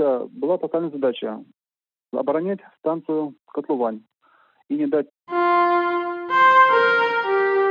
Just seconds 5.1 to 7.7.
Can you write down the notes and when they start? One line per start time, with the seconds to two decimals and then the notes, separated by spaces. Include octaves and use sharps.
5.30 F4
6.31 C5
6.70 A#4
7.24 G4